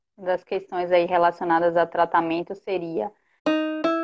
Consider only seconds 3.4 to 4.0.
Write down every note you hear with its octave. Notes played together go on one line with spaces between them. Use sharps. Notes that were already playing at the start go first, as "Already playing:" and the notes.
D#4
E4